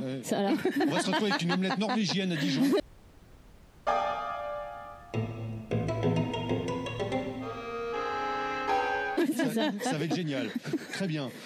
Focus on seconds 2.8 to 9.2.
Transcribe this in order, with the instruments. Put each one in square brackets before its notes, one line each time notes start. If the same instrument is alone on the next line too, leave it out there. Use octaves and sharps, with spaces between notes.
[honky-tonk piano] D5 F5 G5 G#5 D6 D#6
[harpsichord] A2
A1
E4
E2
D#4
A#4
F2
B4
C#5
G3
C4
[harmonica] A#3 D#6
D3 C4 G#4
[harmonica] C#4 [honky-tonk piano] G#4 B4 G5